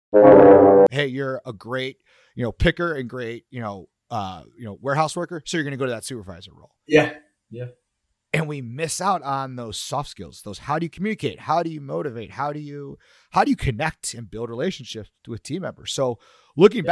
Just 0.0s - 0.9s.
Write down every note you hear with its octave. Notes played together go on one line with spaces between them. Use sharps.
G#2
C#3
G2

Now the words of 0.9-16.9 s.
Hey, you're a great, you know, picker and great, you know, uh, you know, warehouse worker, so you're going to go to that supervisor role. Yeah, yeah and we miss out on those soft skills those how do you communicate how do you motivate how do you how do you connect and build relationships with team members so looking yeah.